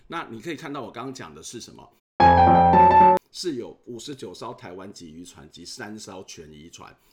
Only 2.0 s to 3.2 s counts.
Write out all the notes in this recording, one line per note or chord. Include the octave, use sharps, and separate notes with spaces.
F2 G#5
G5
F2
G5
F#3 A5
A5
F#3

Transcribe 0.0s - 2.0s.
那你可以看到我刚刚讲的是什么？